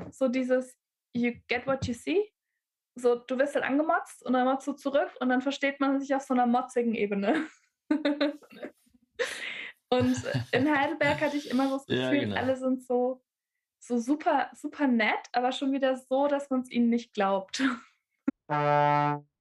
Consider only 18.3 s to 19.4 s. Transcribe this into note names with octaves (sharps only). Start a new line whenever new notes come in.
D3